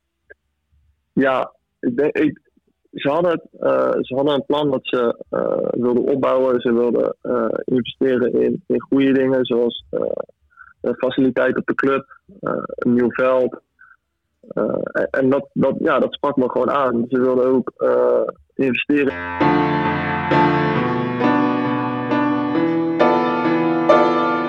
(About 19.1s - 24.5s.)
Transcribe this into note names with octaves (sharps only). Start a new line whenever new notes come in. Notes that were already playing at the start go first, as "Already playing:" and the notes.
Already playing: F2
D3 F3 A3
F2
D3 F3 A3
B2
B3 D4
B2
B3 D4
E3
B3 F4 A4 D5
E3
B3 F4 A4 D5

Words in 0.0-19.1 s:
Ja, ik denk, ik, ze hadden, uh, ze hadden een plan dat ze uh, wilden opbouwen. Ze wilden uh, investeren in, in goede dingen, zoals faciliteit op de club, een nieuw veld. en dat, dat, ja, dat sprak me gewoon aan. Ze wilden ook investeren